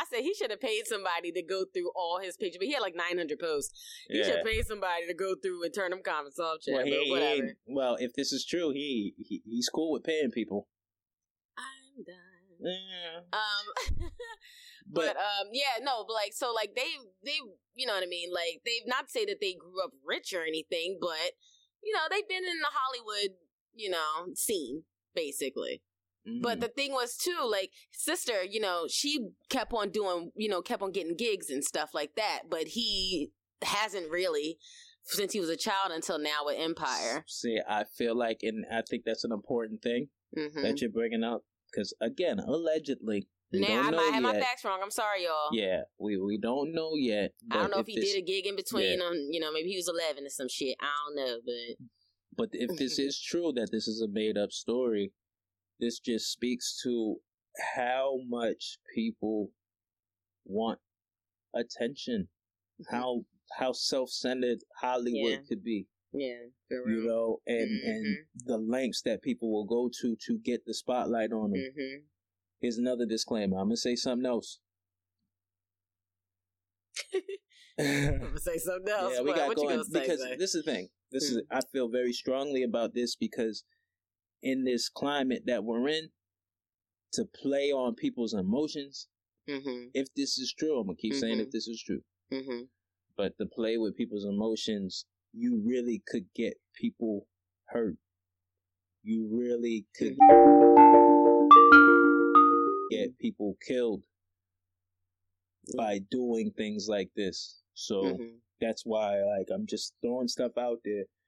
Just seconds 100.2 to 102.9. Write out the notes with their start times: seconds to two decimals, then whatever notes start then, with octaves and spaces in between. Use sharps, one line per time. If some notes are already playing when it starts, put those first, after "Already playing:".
Already playing: D4 G5
100.29 F4 A#4 D5
100.45 D4
100.61 F4 A#4 D5
100.77 D4 A5
100.93 F4 A#4 D5
101.08 D4
101.24 F4 A#4 D5
101.40 D4
101.51 D6
101.56 F4 A#4
101.72 D4 F6
101.87 F4 A#4
102.04 D4
102.19 F4 A#4
102.35 D4 D#6
102.51 F4 A#4
102.67 G4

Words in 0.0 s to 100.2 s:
I said he should have paid somebody to go through all his pictures, but he had like 900 posts. He should Yeah. have paid somebody to go through and turn them comments off. Chat, Well, he, but he whatever. well, if this is true, he, he he's cool with paying people. I'm done. Yeah. Um, but, But, um, yeah, no, but like so, like they they you know what I mean. Like they've not say that they grew up rich or anything, but you know they've been in the Hollywood you know scene basically. But mhm. the thing was too, like sister, you know, she kept on doing, you know, kept on getting gigs and stuff like that. But he hasn't really since he was a child until now with Empire. see, I feel like, and I think that's an important thing hmm that you're bringing up because again, allegedly, Now I might have my facts wrong. I'm sorry, y'all. Yeah, we we don't know yet. I don't know if, he this- did a gig in between. Yeah. Um, you know, maybe he was 11 or some shit. I don't know, but But if this is true that this is a made up story, this just speaks to how much people want attention. How how self centered Hollywood Yeah. could be. yeah, for You know, and and Mhm. the lengths that people will go to to get the spotlight on them. hmm Here's another disclaimer. I'm gonna say something else. I'm gonna say something else. Yeah, we got going say, because Zay? this is the thing. This Hmm. is I feel very strongly about this because in this climate that we're in, to play on people's emotions, Mhm, if this is true, I'm gonna keep saying if Mhm. this is true, mhm. but to play with people's emotions, you really could get people hurt. You really could Mhm.